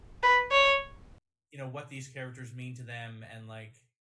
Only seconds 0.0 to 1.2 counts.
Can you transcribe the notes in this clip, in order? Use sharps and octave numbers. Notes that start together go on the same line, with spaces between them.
B4
C#5